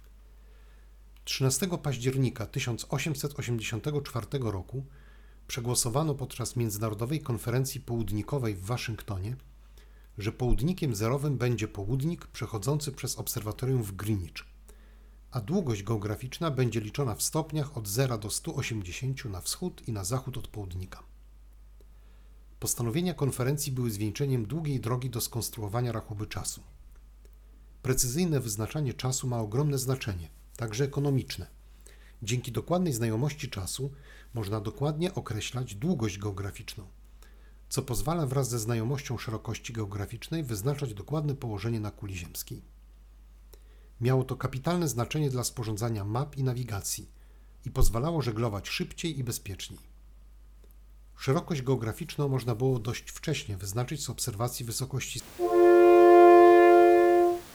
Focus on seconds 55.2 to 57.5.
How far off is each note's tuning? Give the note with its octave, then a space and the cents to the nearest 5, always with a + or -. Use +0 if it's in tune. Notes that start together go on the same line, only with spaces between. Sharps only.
F4 +0 A4 +0 C#5 +0